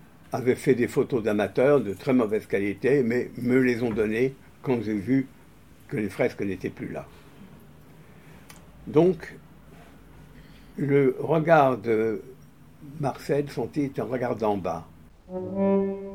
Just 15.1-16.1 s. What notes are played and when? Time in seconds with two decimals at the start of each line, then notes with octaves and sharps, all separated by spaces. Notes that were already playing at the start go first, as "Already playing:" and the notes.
15.30 F#3
15.40 G#2
15.51 G3